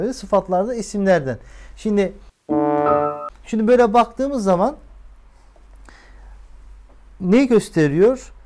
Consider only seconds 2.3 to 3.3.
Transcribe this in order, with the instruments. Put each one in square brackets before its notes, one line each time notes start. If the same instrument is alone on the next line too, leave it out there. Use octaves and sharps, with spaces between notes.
[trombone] D3 [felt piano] D#4
[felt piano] D5 D#6 E6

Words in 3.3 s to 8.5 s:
şimdi böyle baktığımız zaman ne gösteriyor?